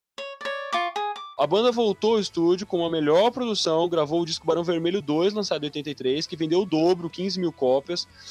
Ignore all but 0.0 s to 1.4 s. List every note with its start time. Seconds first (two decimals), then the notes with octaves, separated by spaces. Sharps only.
0.18 C#5
0.41 C#5 D5
0.72 F4 C#6 D6
0.96 G#4
1.16 D6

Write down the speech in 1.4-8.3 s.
A banda voltou ao estúdio com uma melhor produção, gravou o disco Barão Vermelho 2, lançado em 83, que vendeu o dobro, 15 mil cópias.